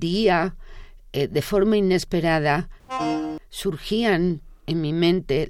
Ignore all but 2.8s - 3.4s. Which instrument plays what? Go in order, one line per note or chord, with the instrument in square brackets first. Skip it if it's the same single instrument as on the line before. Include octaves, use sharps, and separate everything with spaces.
[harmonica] C4
[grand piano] D#3 [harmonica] A#3